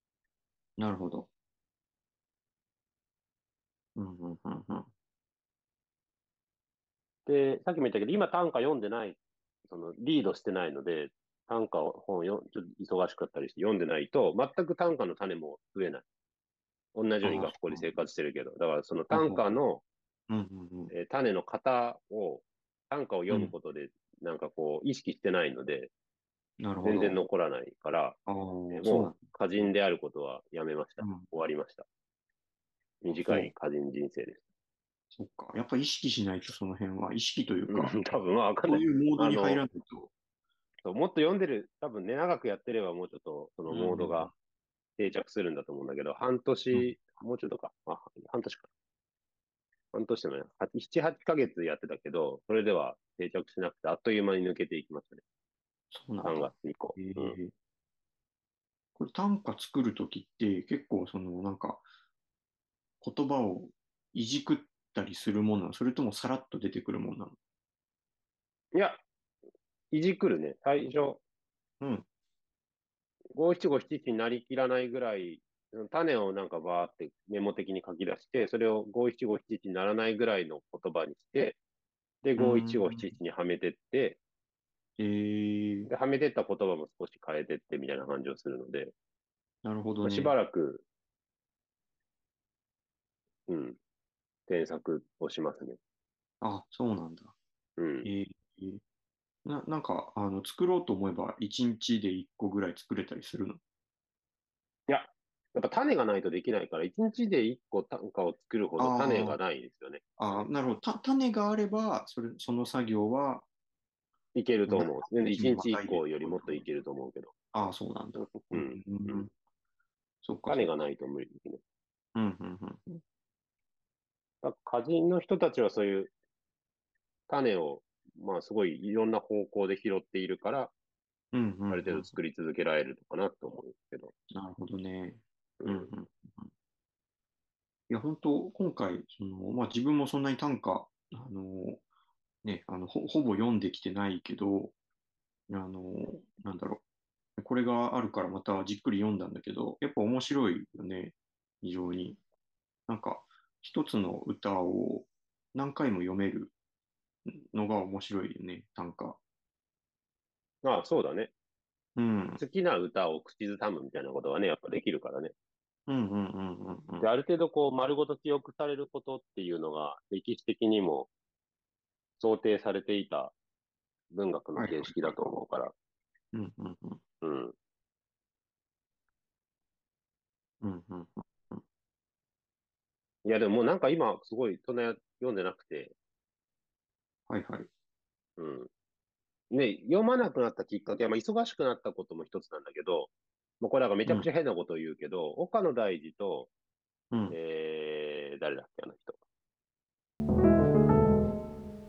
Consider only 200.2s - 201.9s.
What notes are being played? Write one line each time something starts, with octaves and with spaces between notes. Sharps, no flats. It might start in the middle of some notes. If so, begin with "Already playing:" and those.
Already playing: D2
E1
F#4
G#3 E4
D3
D2 G#4
E1 A4
G#3